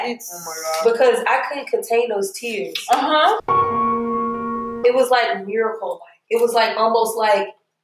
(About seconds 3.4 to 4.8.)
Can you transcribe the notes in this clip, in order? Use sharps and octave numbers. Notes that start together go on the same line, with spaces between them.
A#4 C#6
A#3
A#4
A#3
A#4
A#4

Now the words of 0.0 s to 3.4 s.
it's Oh my god. because I couldn't contain those tears. Uh huh.